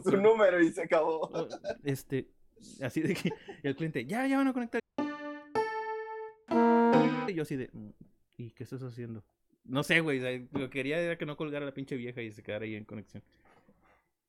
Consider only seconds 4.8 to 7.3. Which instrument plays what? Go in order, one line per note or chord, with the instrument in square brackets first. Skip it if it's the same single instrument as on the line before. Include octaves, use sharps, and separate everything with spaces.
[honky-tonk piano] D4
A4
[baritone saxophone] A#3 [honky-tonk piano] E4
[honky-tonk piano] D#3 B3 C4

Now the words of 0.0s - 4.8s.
Su pero- número y se acabó. Este, así de que el cliente, ya, ya van a conectar.